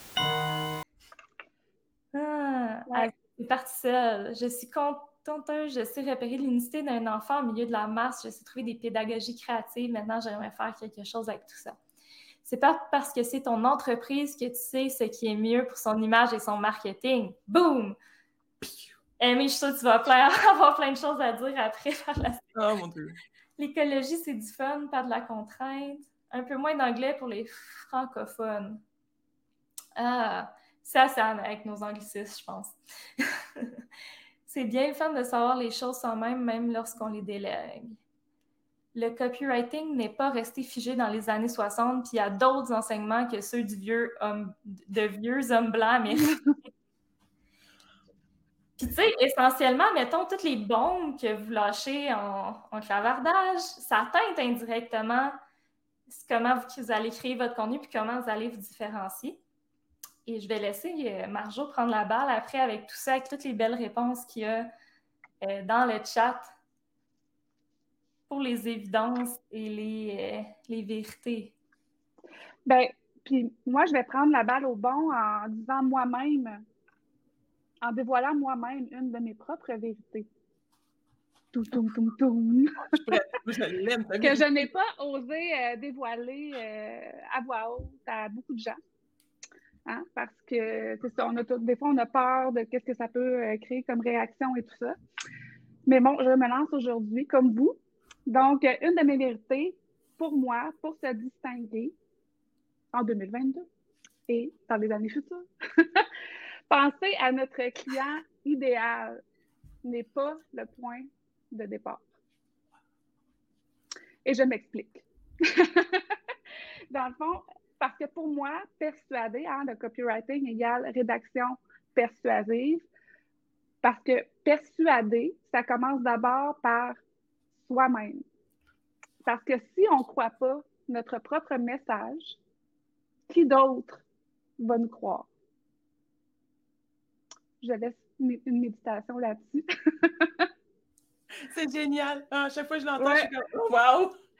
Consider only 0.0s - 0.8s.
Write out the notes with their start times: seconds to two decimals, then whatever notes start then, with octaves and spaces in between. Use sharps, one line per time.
0.17 D#3 F#5 B5 C6 C7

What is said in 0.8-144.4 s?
Ah, c'est parti seule. Je suis contenteuse, je sais repérer l'unité d'un enfant au milieu de la masse, je sais trouver des pédagogies créatives. Maintenant, j'aimerais faire quelque chose avec tout ça. C'est pas parce que c'est ton entreprise que tu sais ce qui est mieux pour son image et son marketing. Boom! Amy, je suis sûre que tu vas avoir plein de choses à dire après Oh mon Dieu! L'écologie, c'est du fun, pas de la contrainte. un peu moins d'anglais pour les francophones. Ah, ça, ça avec nos anglicistes, je pense. C'est bien le fun de savoir les choses sans même, lorsqu'on les délègue. Le copywriting n'est pas resté figé dans les années 60, puis il y a d'autres enseignements que ceux du vieux homme, de vieux hommes blancs Puis, tu sais, essentiellement, mettons, toutes les bombes que vous lâchez en, en clavardage, ça teinte indirectement comment vous, allez créer votre contenu puis comment vous allez vous différencier. Et je vais laisser euh, Marjo prendre la balle après avec tout ça, avec toutes les belles réponses qu'il y a euh, dans le chat pour les évidences et les, euh, les vérités. Bien, puis moi, je vais prendre la balle au bon en disant moi-même en dévoilant moi-même une de mes propres vérités. Tout, tout, tout, tout. que je n'ai pas osé euh, dévoiler euh, à voix haute à beaucoup de gens. Hein, parce que ça, on a des fois, on a peur de qu'est-ce que ça peut euh, créer comme réaction et tout ça. Mais bon, je me lance aujourd'hui comme vous. Donc, une de mes vérités, pour moi, pour se distinguer en 2022 et dans les années futures, Penser à notre client idéal n'est pas le point de départ. Et je m'explique. Dans le fond, parce que pour moi, persuader, hein, le copywriting égale rédaction persuasive, parce que persuader, ça commence d'abord par soi-même. Parce que si on ne croit pas notre propre message, qui d'autre va nous croire? je laisse une méditation là-dessus. c'est génial. Ah, à chaque fois que je l'entends, je suis comme wow!